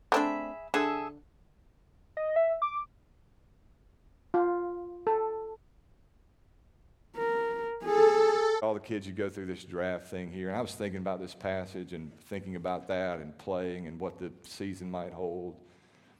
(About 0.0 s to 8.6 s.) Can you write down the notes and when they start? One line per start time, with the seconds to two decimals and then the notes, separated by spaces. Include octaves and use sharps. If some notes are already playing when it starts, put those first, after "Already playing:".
0.12 A3 C4 D4 G#4 E5 B5
0.74 D3 G#4 A4 E5
2.17 D#5
2.36 E5
2.62 D6
4.34 F4
5.07 A4
7.17 A#4
7.85 G#4 A4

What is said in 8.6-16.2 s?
all the kids who go through this draft thing here. And I was thinking about this passage and thinking about that and playing and what the season might hold.